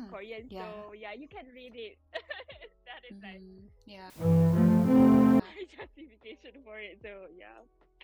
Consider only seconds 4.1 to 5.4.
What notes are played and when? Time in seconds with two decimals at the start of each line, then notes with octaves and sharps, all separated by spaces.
4.20 G2 E3
4.54 G2 F3 A3
4.88 E2 C3 A3 C4